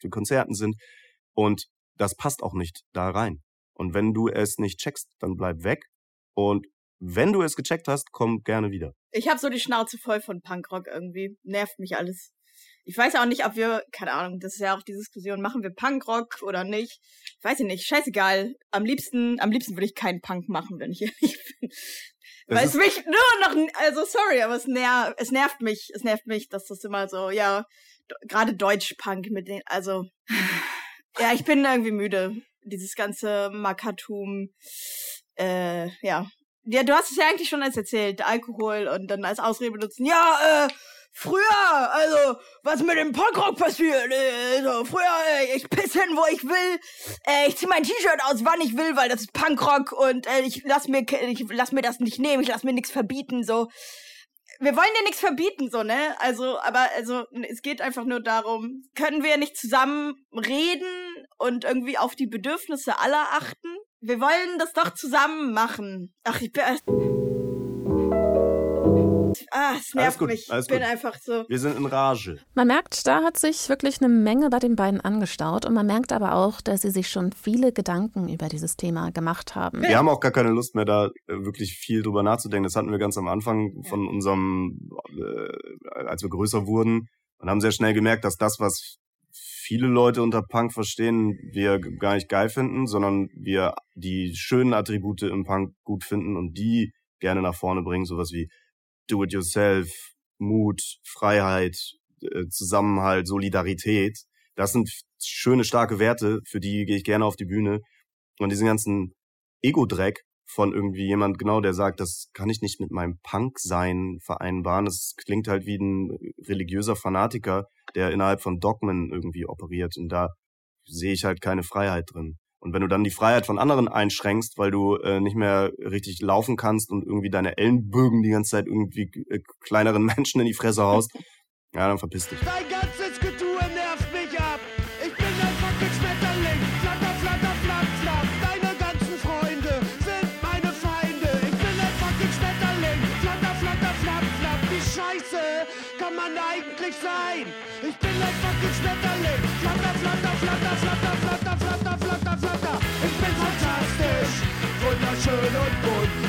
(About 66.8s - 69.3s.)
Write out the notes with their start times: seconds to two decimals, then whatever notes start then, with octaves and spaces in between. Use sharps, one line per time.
66.87 C#2 B2 G3 G#4 B4
67.86 D#2 D#3 G3
68.12 E5
68.23 D#5
68.35 A#4 C#5
68.76 C#5
68.83 G1 G2 E3 G3 G#4 B4